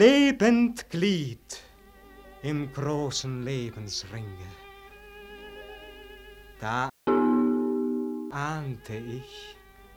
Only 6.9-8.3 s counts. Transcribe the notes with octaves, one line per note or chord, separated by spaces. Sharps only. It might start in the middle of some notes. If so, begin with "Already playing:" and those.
B3 D#4 G4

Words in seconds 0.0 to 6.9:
lebend Glied im großen Lebensringe. Da